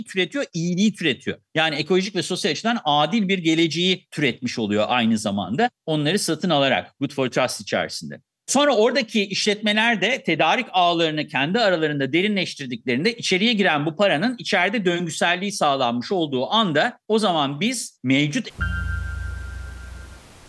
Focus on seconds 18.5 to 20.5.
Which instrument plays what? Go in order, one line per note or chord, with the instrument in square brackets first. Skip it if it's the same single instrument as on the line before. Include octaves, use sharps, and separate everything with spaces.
[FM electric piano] B1 F2 F6 G6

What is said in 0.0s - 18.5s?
türetiyor? İyiliği türetiyor. Yani ekolojik ve sosyal açıdan adil bir geleceği türetmiş oluyor aynı zamanda. Onları satın alarak Good for Trust içerisinde. Sonra oradaki işletmeler de tedarik ağlarını kendi aralarında derinleştirdiklerinde içeriye giren bu paranın içeride döngüselliği sağlanmış olduğu anda o zaman biz mevcut